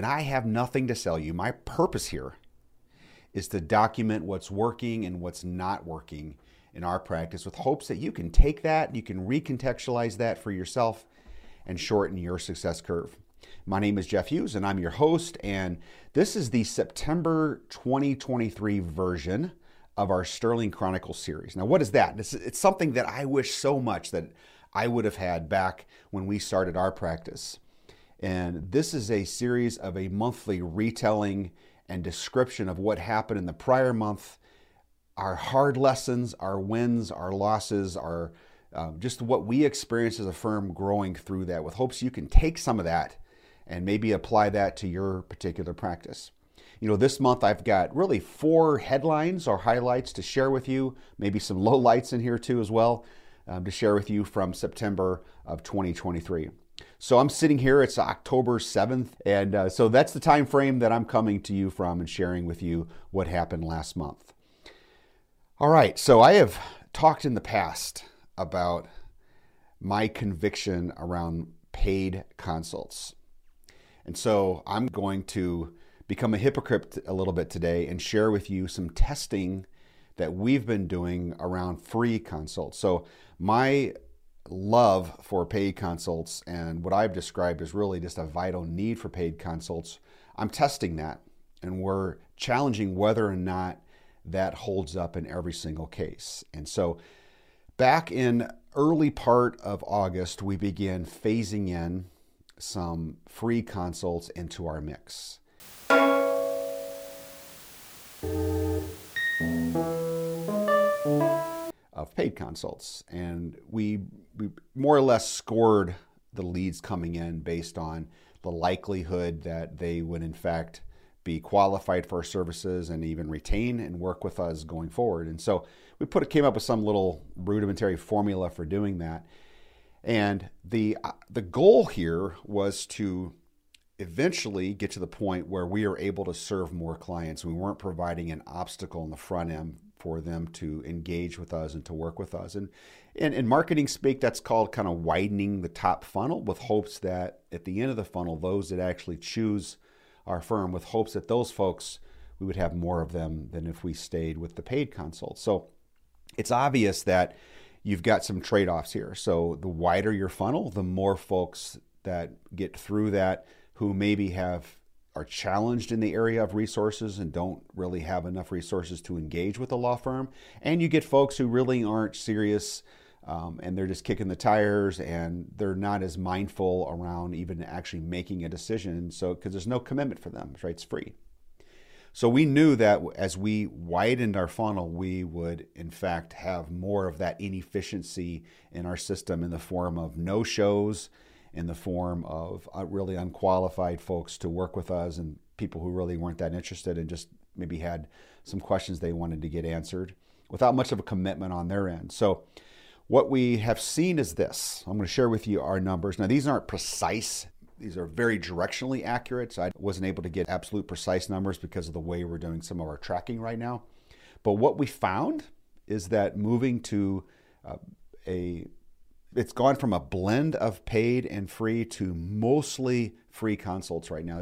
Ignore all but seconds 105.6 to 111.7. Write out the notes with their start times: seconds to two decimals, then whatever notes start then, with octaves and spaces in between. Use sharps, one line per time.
105.90 E3 C#4 C#5
108.23 F2 D#4 G4 A4
109.16 A#6
109.40 E2
109.75 E3
110.48 G#3
110.68 D5
111.05 D3
111.21 E4